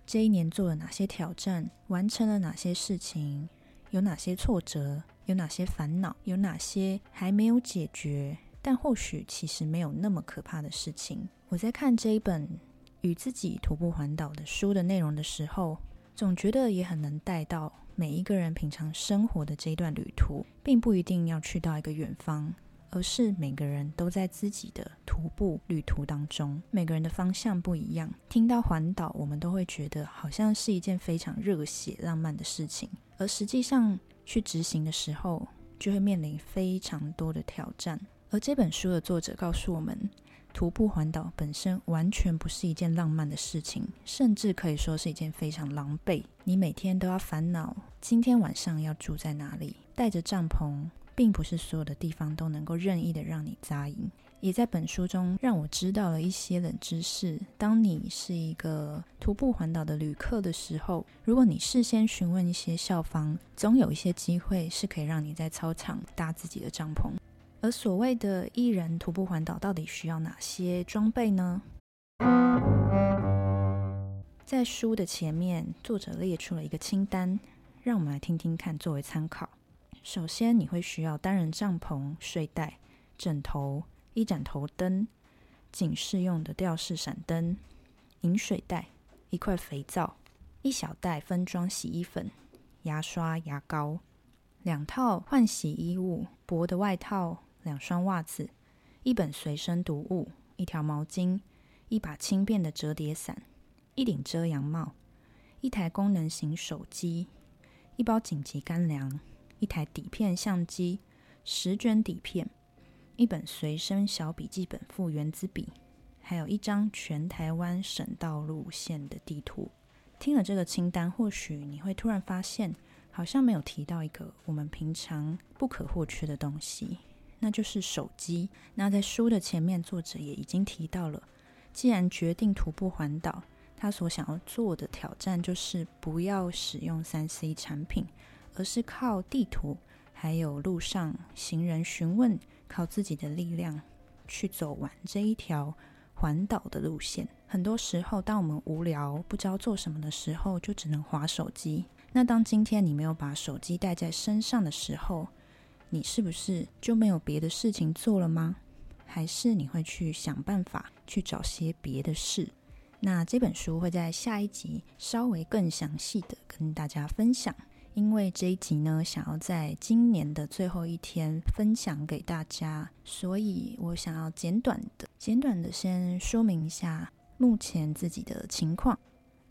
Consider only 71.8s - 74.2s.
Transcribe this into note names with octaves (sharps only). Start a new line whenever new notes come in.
F3 B3
G#1 F#2
G3
G2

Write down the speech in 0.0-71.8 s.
这一年做了哪些挑战，完成了哪些事情，有哪些挫折，有哪些烦恼，有哪些还没有解决，但或许其实没有那么可怕的事情。我在看这一本与自己徒步环岛的书的内容的时候，总觉得也很能带到每一个人平常生活的这一段旅途，并不一定要去到一个远方。而是每个人都在自己的徒步旅途当中，每个人的方向不一样。听到环岛，我们都会觉得好像是一件非常热血、浪漫的事情，而实际上去执行的时候，就会面临非常多的挑战。而这本书的作者告诉我们，徒步环岛本身完全不是一件浪漫的事情，甚至可以说是一件非常狼狈。你每天都要烦恼今天晚上要住在哪里，带着帐篷。并不是所有的地方都能够任意的让你扎营，也在本书中让我知道了一些冷知识。当你是一个徒步环岛的旅客的时候，如果你事先询问一些校方，总有一些机会是可以让你在操场搭自己的帐篷。而所谓的艺人徒步环岛到底需要哪些装备呢？